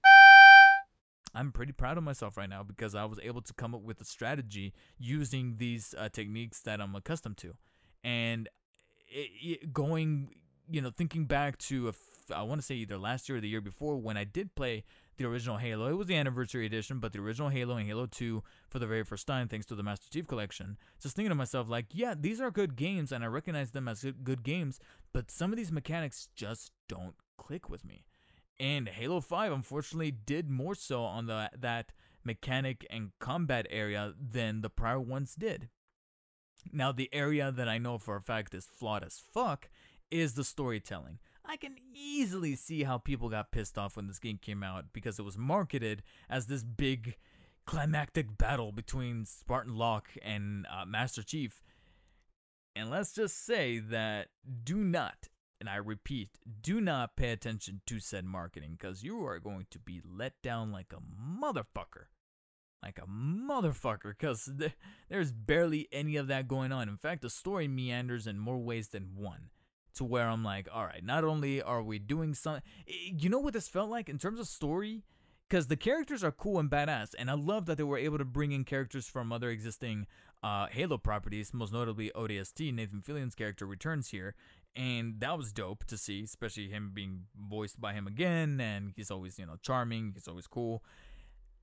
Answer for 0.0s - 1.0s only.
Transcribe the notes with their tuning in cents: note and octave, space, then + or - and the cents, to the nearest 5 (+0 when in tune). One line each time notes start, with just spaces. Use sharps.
G5 -5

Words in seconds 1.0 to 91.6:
I'm pretty proud of myself right now because I was able to come up with a strategy using these uh, techniques that I'm accustomed to. And it, it, going, you know, thinking back to, I want to say either last year or the year before when I did play the original Halo. It was the anniversary edition, but the original Halo and Halo 2 for the very first time, thanks to the Master Chief Collection. Just thinking to myself, like, yeah, these are good games and I recognize them as good games, but some of these mechanics just don't click with me. And Halo 5 unfortunately did more so on the that mechanic and combat area than the prior ones did. Now, the area that I know for a fact is flawed as fuck is the storytelling. I can easily see how people got pissed off when this game came out because it was marketed as this big climactic battle between Spartan Locke and uh, Master Chief. And let's just say that do not, and I repeat, do not pay attention to said marketing because you are going to be let down like a motherfucker. Like a motherfucker because th- there's barely any of that going on. In fact, the story meanders in more ways than one to where I'm like, all right, not only are we doing some, eh, you know what this felt like in terms of story? Because the characters are cool and badass, and I love that they were able to bring in characters from other existing uh, Halo properties, most notably ODST. Nathan Fillion's character returns here, and that was dope to see, especially him being voiced by him again, and he's always, you know, charming, he's always cool.